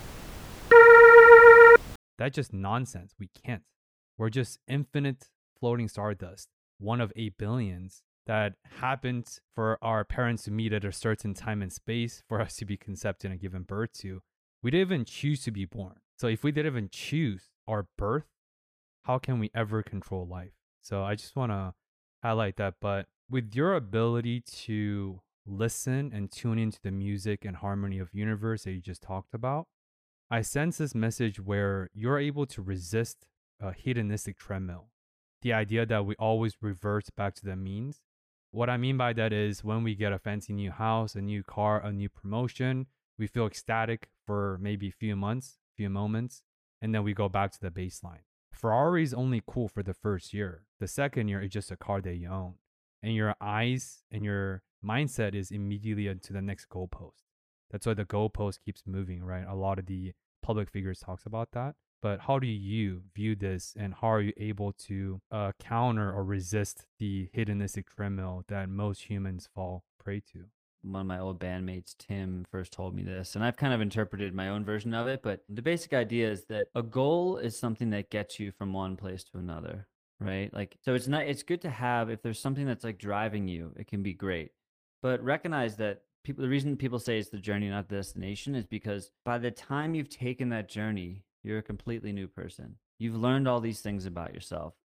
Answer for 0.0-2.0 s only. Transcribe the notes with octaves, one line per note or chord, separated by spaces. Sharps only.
A#4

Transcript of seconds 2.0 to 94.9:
that's just nonsense. We can't. We're just infinite floating stardust, one of eight billions that happened for our parents to meet at a certain time and space for us to be conceived and given birth to. We didn't even choose to be born. So if we didn't even choose our birth, how can we ever control life? So I just want to highlight that. But with your ability to listen and tune into the music and harmony of universe that you just talked about, I sense this message where you're able to resist a hedonistic treadmill. The idea that we always revert back to the means. What I mean by that is when we get a fancy new house, a new car, a new promotion, we feel ecstatic for maybe a few months, few moments. and then we go back to the baseline. Ferrari is only cool for the first year. The second year, it's just a car that you own. And your eyes and your mindset is immediately into the next goalpost. That's why the goalpost keeps moving, right? A lot of the public figures talks about that. But how do you view this and how are you able to uh, counter or resist the hedonistic treadmill that most humans fall prey to? one of my old bandmates, Tim, first told me this, and I've kind of interpreted my own version of it. But the basic idea is that a goal is something that gets you from one place to another, right? Like, so it's not, it's good to have, if there's something that's like driving you, it can be great. But recognize that people, the reason people say it's the journey, not the destination, is because by the time you've taken that journey, you're a completely new person. You've learned all these things about yourself.